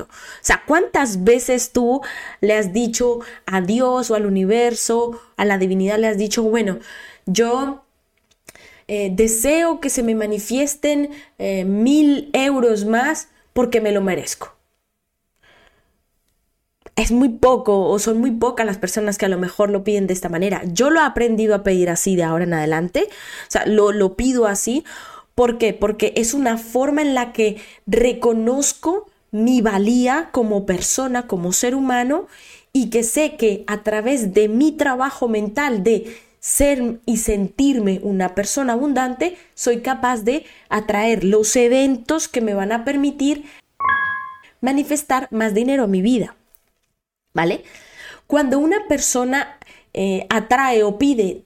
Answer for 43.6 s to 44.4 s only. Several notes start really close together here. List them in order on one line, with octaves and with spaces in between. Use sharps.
C#6 C6 G#6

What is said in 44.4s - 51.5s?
manifestar más dinero a mi vida. ¿Vale? Cuando una persona eh, atrae o pide